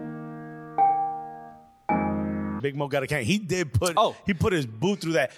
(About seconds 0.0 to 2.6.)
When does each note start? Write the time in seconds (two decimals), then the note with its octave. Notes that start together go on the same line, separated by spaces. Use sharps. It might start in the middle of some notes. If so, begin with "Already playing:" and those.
Already playing: D#3 A#3 D#4
0.78 G5
1.89 F2 D#3 G#3 D#4 G#5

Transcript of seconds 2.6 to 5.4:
Big Mo got a can. He did put. Oh. he put his boot through that.